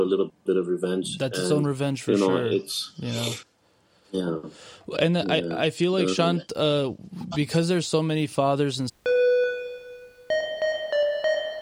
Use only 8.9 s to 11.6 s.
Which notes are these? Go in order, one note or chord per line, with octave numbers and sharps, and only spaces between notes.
B4
D#5
D#5
D5
D#5